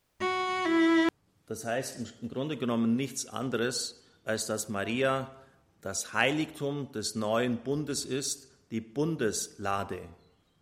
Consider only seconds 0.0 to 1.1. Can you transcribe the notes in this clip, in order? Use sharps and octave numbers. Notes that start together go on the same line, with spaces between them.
F#4
E4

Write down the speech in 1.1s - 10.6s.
Das heißt im Grunde genommen nichts anderes, als dass Maria das Heiligtum des neuen Bundes ist, die Bundeslade.